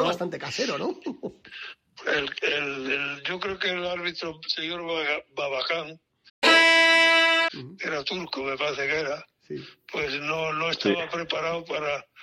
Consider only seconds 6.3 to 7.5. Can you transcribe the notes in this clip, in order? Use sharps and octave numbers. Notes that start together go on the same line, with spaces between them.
E4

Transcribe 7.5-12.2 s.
era turco, me parece que era, sí, pues no, no estaba Sí. preparado para